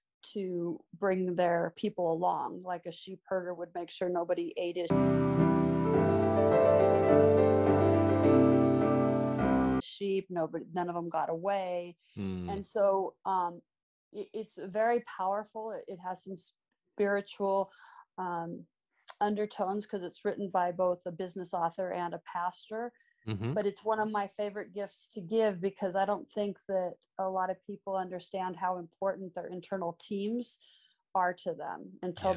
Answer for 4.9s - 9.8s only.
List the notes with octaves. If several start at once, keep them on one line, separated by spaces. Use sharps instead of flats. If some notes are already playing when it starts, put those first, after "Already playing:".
Already playing: E2 C3 E3 G3 D4 G4
E2 C3 E3 G3 D4
A4
G2 E3 A3 G4
E4
G4
A4 D5
G2 E3 A3 C5 E5
A4 D5
G4 C5
A4 D5
E5
G2 D3 A3 A4 D5
G4 C5
G2 D3 A3 G4
E4
G4
G4 C5
C3 A3 D4 E4 A4
G4
C3 A3 D4 G4
C2 C3 G3 C4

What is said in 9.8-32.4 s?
sheep nobody none of them got away mm. and so um, it, it's very powerful it, it has some spiritual um, undertones because it's written by both a business author and a pastor. Mm-hmm. But it's one of my favorite gifts to give because I don't think that a lot of people understand how important their internal teams are to them until yeah.